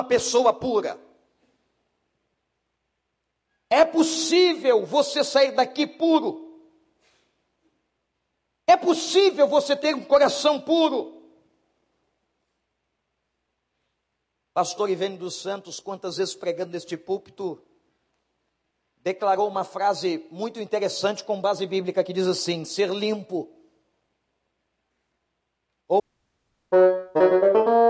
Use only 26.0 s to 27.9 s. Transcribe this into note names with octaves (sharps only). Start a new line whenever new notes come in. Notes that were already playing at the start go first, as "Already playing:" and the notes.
F#3
D#3
F#3
F#3
G3
A3
A#3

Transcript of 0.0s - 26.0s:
pessoa pura? É possível você sair daqui puro. É possível você ter um coração puro. Pastor Ivênio dos Santos, quantas vezes pregando neste púlpito, declarou uma frase muito interessante com base bíblica que diz assim: ser limpo. Ou